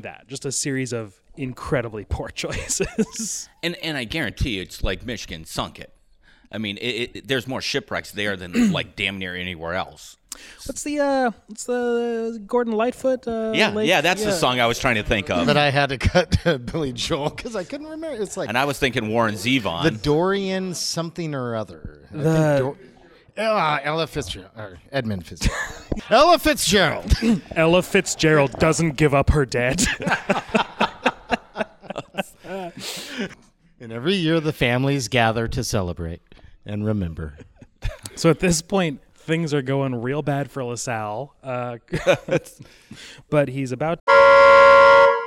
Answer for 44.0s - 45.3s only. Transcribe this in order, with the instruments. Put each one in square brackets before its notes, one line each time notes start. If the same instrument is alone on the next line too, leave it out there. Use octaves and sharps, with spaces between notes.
[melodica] A#4 C#5 B5 C6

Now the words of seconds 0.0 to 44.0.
that just a series of incredibly poor choices. And and I guarantee you, it's like Michigan sunk it. I mean, it, it, there's more shipwrecks there than like damn near anywhere else. What's the uh what's the Gordon Lightfoot uh Yeah, lake? yeah, that's the song I was trying to think of. but I had to cut to Billy Joel because I couldn't remember. It's like and I was thinking Warren Zevon. the Dorian something or other. I think The- Dor- Ah, Ella Fitzgerald or Edmund Fitzgerald. Ella Fitzgerald. Ella Fitzgerald doesn't give up her dead. And every year the families gather to celebrate and remember. so at this point, things are going real bad for LaSalle. Uh, but he's about